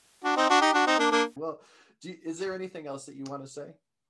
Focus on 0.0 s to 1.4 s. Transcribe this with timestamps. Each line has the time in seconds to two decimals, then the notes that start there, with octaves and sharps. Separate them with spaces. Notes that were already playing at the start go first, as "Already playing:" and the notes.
0.24 D4 F#4
0.36 C4 D#4
0.50 D4 F#4
0.61 D#4 G4
0.73 D4 F#4
0.87 C4 D#4
0.98 A#3 D4
1.11 A#3 D4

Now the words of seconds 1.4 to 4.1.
Well, you, is there anything else that you want to say?